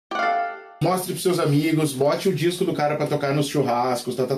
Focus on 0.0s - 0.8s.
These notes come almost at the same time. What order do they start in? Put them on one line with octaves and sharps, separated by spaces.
G4 F#5 F5 A4